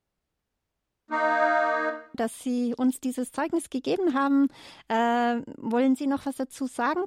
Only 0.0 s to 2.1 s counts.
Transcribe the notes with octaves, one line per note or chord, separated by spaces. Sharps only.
A#3 D#4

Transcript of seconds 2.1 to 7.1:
dass Sie uns dieses Zeugnis gegeben haben. Äh, wollen Sie noch was dazu sagen,